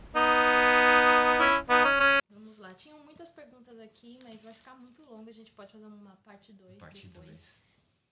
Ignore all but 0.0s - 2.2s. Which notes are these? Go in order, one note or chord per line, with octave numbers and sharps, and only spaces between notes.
B3 D#4
C#4 E4
B3 D#4
C#4
C#4